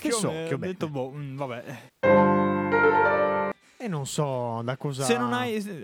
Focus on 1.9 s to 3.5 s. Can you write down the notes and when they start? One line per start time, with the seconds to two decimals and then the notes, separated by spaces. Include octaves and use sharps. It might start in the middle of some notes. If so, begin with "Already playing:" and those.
2.03 G2 D3 F3 C5
2.72 A#4
2.83 A4
2.95 A#4
3.05 D5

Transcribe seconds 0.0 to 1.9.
stesso occhio, ho detto, boh, mm, vabbè.